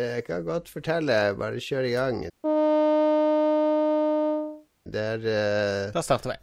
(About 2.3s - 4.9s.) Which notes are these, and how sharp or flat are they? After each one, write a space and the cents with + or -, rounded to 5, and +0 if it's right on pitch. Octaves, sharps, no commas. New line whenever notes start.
D#4 -35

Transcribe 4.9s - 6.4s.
Det er uh, Da starter vi.